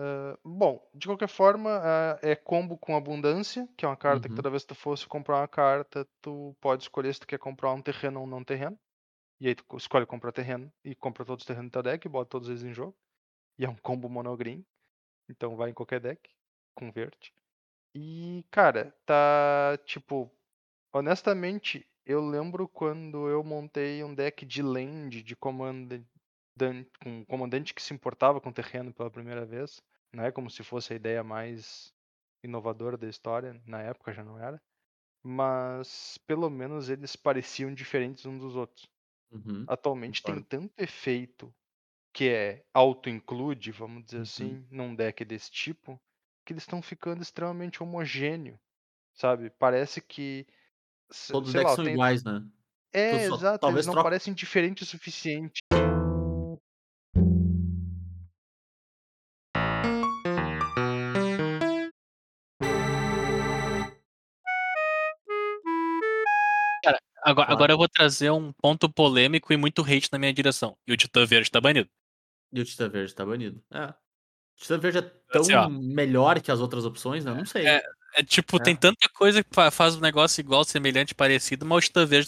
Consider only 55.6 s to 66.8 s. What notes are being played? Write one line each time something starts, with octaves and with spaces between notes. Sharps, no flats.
E2 D#3 E3 F4 A4 C5
F2 F3 G3
A1
A#3
C#6
F3
D#2
D6
B2
G3
D#3
E4
A1 C#3 G#3 G4 A4 B6
F#5
D#5
G#4
E4
A4
G#5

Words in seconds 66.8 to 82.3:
Cara, Agora, Claro. agora eu vou trazer um ponto polêmico e muito hate na minha direção. E o Titã Verde tá banido. E o Titã Verde tá banido. É. O Titã Verde é tão Assim, melhor que as outras opções, né? Eu Não sei. É, É tipo, É. tem tanta coisa que fa- faz um negócio igual, semelhante, parecido, mas o Titã Verde